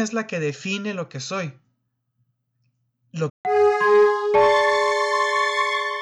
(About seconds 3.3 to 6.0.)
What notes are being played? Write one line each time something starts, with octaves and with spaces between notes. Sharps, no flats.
G#4 F#5
C6 G#6
G#4 D5 A5 C6 C#6 A6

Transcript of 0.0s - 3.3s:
es la que define lo que soy. Lo